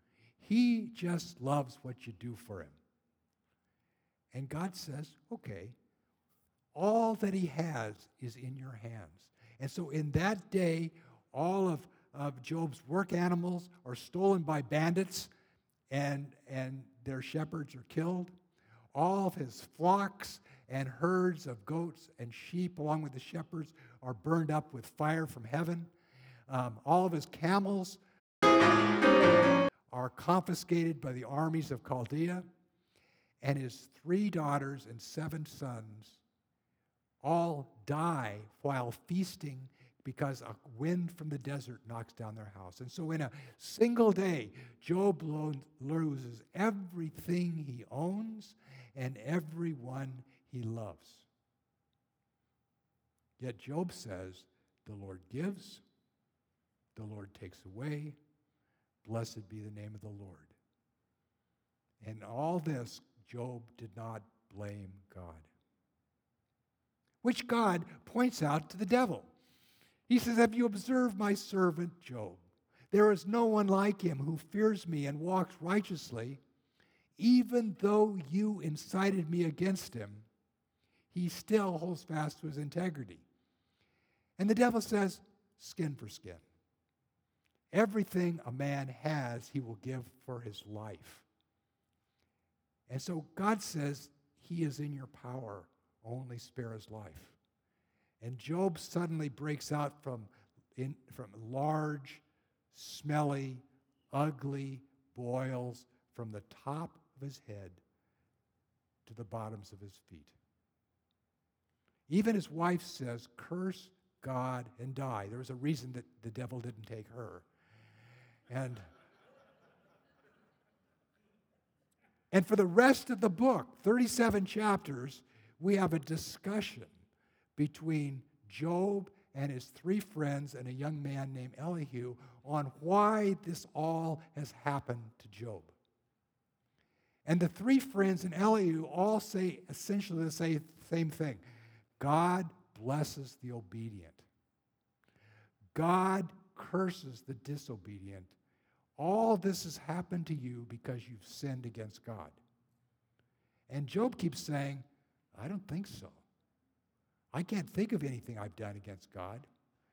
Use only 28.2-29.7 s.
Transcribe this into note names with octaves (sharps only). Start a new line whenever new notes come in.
E3 C4 E4 G#4
A2 G#3 F4 D6
G3 A#3 C4 C#4 D#4
A2 F3 A#3 D4
C#4